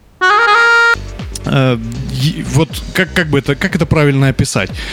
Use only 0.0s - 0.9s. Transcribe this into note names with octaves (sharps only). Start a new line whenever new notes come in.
F#4
G#4
A#4
G#4
A#4